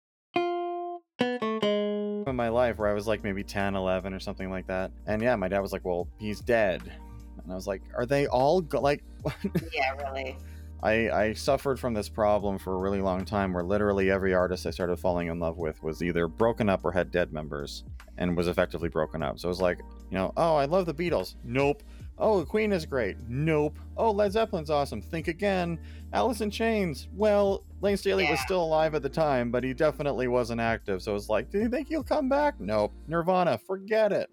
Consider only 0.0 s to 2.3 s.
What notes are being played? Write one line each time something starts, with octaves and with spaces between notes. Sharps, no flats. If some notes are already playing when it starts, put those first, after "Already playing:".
F4
B3
A3
G#3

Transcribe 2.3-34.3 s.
in my life where I was like maybe 10 11 or something like that and yeah my dad was like well he's dead and I was like are they all go-? like yeah, really. I I suffered from this problem for a really long time where literally every artist I started falling in love with was either broken up or had dead members and was effectively broken up so it was like you know oh I love the Beatles nope Oh, the Queen is great. Nope. Oh, Led Zeppelin's awesome. Think again. Alice in Chains. Well, Layne Staley was still alive at the time, but he definitely wasn't active. So it's like, do you think he'll come back? Nope. Nirvana, forget it.